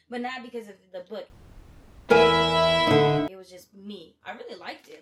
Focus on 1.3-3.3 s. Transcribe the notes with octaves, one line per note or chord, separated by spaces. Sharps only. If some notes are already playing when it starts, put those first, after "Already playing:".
E2 E4 A#4 E5 G#5
D3 D#4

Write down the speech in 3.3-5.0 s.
It was just me. I really liked it.